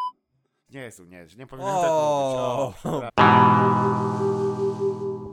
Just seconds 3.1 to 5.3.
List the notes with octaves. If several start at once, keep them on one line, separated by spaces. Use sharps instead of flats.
G#2 B2 E3 G4